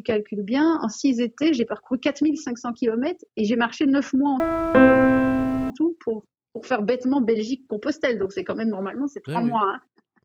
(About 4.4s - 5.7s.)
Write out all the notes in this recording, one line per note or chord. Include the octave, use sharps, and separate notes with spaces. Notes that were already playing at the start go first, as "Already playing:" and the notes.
Already playing: E4
C4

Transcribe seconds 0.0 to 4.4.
calcules bien, en six étés, j'ai parcouru 4500 km et j'ai marché neuf mois en